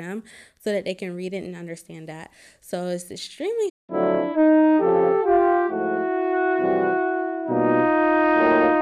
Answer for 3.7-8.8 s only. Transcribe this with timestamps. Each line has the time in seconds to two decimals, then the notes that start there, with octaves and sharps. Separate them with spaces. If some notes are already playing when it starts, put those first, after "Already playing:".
3.91 F2 D3 F#3 A3 D4 E4
4.36 D#4
4.80 F2 C#3 F3 G4 A4
5.25 F4 G4
5.69 G#2 F3 A3 E4 F#4
6.58 F2 C3 E3 G3
7.47 B2 G3 A#3 D#4 F4
8.37 A2 F#3 A#3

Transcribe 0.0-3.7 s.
them so that they can read it and understand that. So it's extremely